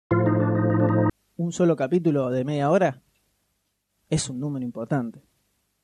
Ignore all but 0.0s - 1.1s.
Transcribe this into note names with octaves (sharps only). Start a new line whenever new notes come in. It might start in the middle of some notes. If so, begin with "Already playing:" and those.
A2 F3 F4
D#4
D4
D#4
D#4
D4
D#4